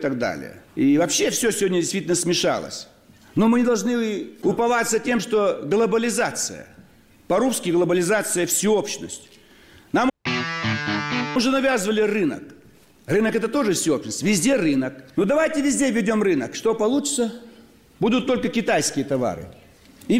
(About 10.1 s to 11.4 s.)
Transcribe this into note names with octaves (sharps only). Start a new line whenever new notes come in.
B2 E3
A2 D3
G#2
B2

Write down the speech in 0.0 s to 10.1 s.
так далее. И вообще все сегодня действительно смешалось. Но мы не должны уповаться тем, что глобализация– по-русски глобализация– всеобщность. Нам